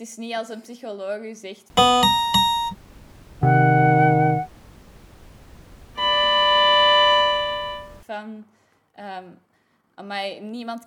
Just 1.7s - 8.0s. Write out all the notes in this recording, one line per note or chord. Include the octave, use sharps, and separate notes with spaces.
B3
A#5
A#5
C3 D#3 F#5
D5 B5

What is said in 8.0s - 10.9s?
van... Um, niemand